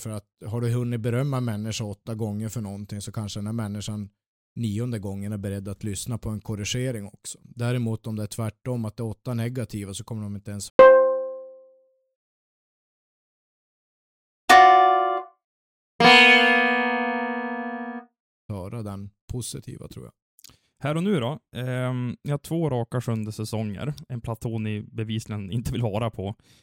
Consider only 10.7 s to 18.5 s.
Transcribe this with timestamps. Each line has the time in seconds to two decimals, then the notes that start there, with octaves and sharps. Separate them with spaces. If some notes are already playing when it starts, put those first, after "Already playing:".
10.79 C5
14.49 F4 F#4 D5
16.00 A#3 B3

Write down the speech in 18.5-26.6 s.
höra den positiva tror jag. Här och nu då. Eh, ni har två raka sjunde säsonger, en platå ni bevisligen inte vill vara på.